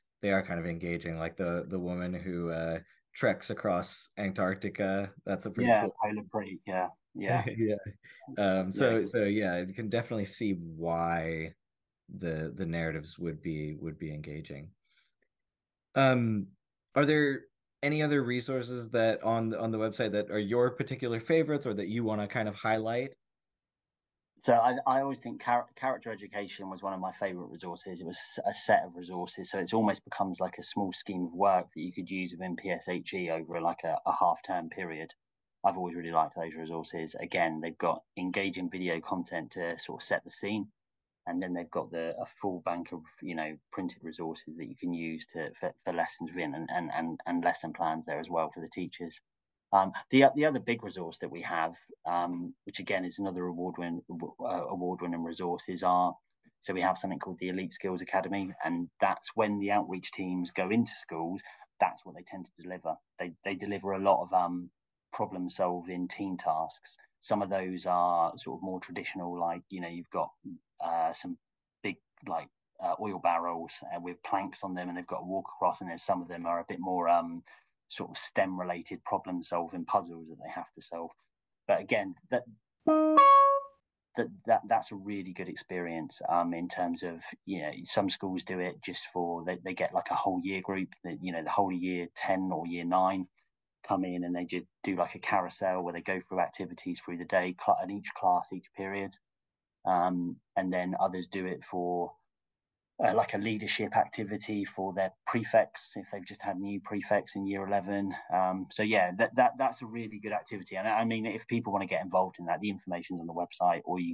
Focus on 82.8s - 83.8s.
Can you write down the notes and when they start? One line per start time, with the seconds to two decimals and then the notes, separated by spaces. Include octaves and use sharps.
82.87 D#4
83.17 C#5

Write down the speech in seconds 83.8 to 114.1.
that that that's a really good experience um, in terms of you know some schools do it just for they, they get like a whole year group that you know the whole year 10 or year 9 come in and they just do like a carousel where they go through activities through the day and each class each period um, and then others do it for uh, like a leadership activity for their prefects if they've just had new prefects in year 11 um, so yeah that, that that's a really good activity and i mean if people want to get involved in that the information's on the website or you